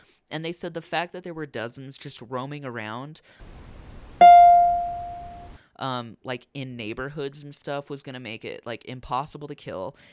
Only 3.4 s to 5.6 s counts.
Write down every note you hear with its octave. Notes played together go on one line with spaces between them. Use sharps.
F5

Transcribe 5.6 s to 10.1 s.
um, like in neighborhoods and stuff, was going to make it like impossible to kill